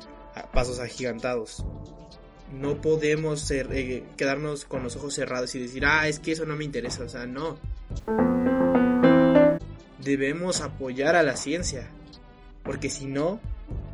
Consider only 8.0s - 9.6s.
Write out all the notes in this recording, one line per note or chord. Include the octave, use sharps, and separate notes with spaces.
A3
F2 B3
C4
F2
B3
E3 C4
D4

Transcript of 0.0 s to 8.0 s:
a pasos agigantados. No podemos eh, quedarnos con los ojos cerrados y decir, ah, es que eso no me interesa. O sea, no.